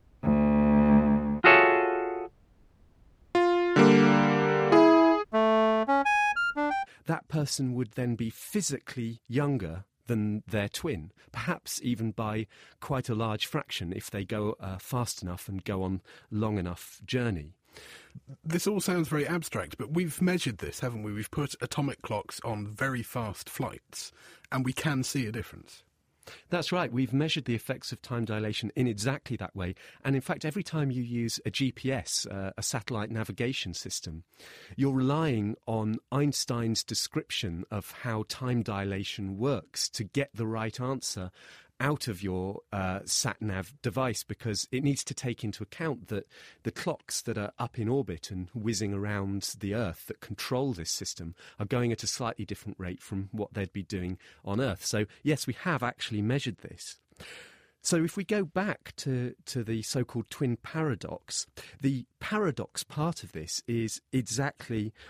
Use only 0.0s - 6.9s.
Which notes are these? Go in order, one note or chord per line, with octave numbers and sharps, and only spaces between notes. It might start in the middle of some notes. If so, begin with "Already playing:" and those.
D2
F4 F#4 G#4 A4 C#5 E5
F4
D3 G3 A#3
E4 G#4
A3
C#4
G#5
F6
D4
G5